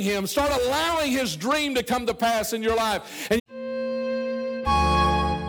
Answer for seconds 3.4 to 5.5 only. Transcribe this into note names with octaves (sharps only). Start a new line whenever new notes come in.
A#3 C5
D2 D3 F3 G#5 C#6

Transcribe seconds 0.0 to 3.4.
Him. Start allowing His dream to come to pass in your life. And